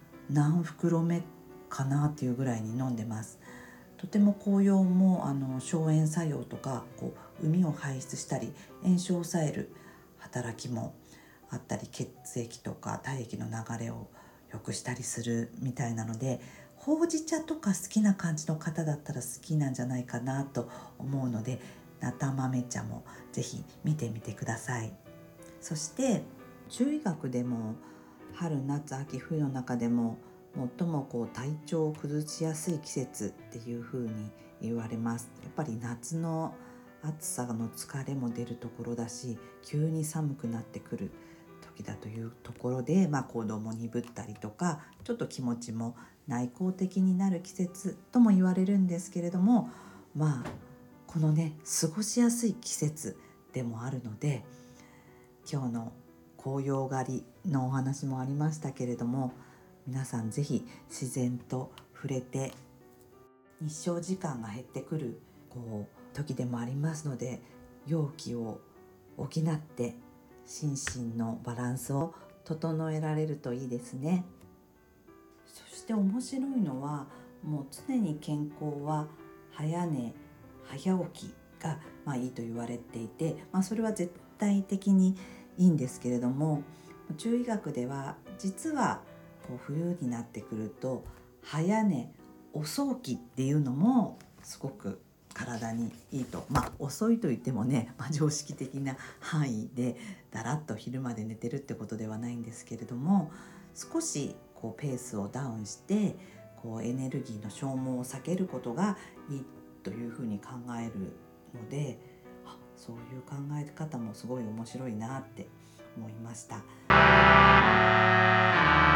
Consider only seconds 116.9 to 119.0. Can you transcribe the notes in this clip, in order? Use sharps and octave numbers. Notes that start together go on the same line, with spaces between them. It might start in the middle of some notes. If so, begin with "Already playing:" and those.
Already playing: D2 C3 E3 G3 F#4
A2 F#3
D#2 D3 F3 F4